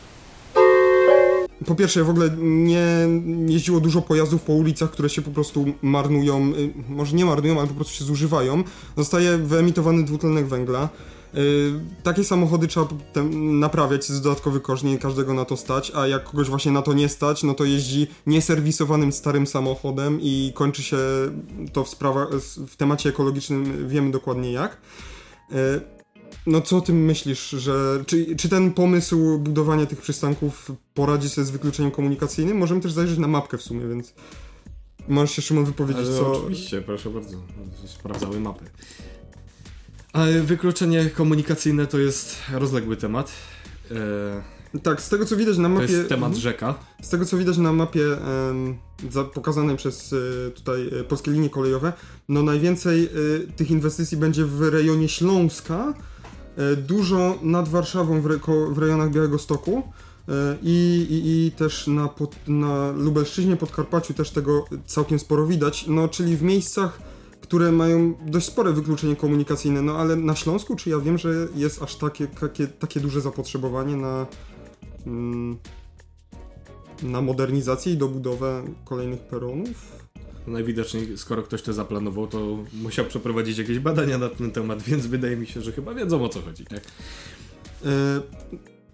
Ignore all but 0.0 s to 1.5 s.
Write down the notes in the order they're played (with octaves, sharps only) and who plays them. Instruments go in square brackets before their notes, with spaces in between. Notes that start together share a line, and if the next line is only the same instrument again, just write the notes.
[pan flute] F#4 [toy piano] A4 A5 B5 [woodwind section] C5
[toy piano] C#5 D5 G#5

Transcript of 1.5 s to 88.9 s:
po pierwsze w ogóle nie jeździło dużo pojazdów po ulicach, które się po prostu marnują, y, może nie marnują, ale po prostu się zużywają. Zostaje wyemitowany dwutlenek węgla. Y, takie samochody trzeba naprawiać z dodatkowy koszt, nie każdego na to stać, a jak kogoś właśnie na to nie stać, no to jeździ nieserwisowanym starym samochodem i kończy się to w, sprawa, w temacie ekologicznym, wiemy dokładnie jak. Y, no co o tym myślisz, że czy, czy ten pomysł budowania tych przystanków poradzi sobie z wykluczeniem komunikacyjnym? Możemy też zajrzeć na mapkę w sumie, więc możesz się Szymon wypowiedzieć, Ale co... Oczywiście, proszę bardzo, sprawdzały mapy. Ale wykluczenie komunikacyjne to jest rozległy temat. E... Tak, z tego co widać na mapie. To jest temat rzeka. Z tego co widać na mapie e, pokazanej przez e, tutaj e, polskie linie kolejowe, no najwięcej e, tych inwestycji będzie w rejonie Śląska, e, dużo nad Warszawą w, re- w rejonach Białego Stoku i, i, i też na, pod, na Lubelszczyźnie, Podkarpaciu też tego całkiem sporo widać, no czyli w miejscach, które mają dość spore wykluczenie komunikacyjne, no ale na Śląsku, czy ja wiem, że jest aż takie, takie, takie duże zapotrzebowanie na, mm, na modernizację i dobudowę kolejnych peronów? Najwidoczniej, skoro ktoś to zaplanował, to musiał przeprowadzić jakieś badania na ten temat, więc wydaje mi się, że chyba wiedzą o co chodzi, tak? E,